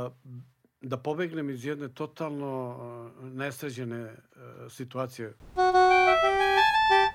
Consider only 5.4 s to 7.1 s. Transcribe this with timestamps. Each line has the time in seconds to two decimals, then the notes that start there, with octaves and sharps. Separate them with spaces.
5.57 F#4
5.73 F#4
5.90 G5
6.07 E5
6.23 G4
6.40 G#5
6.57 A5
6.73 A5
6.91 G4